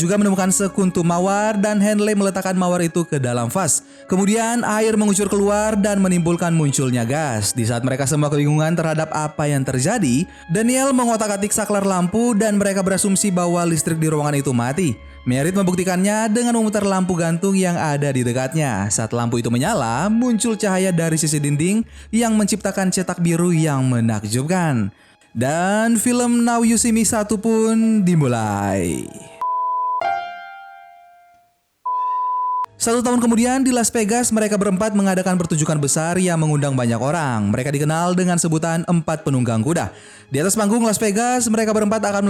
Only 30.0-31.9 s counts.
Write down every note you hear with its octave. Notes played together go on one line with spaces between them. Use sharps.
F5 G5